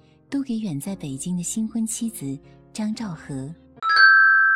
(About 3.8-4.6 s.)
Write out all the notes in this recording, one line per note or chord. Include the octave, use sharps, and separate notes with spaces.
E6
G#6
G6